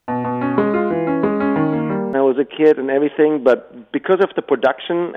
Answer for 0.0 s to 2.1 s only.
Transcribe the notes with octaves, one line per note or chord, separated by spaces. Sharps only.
B2
B2
C#4
G#3
F4
E3
C#4
G#3
C#4
D#3
A#3
G3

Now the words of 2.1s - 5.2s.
I was a kid and everything. But because of the production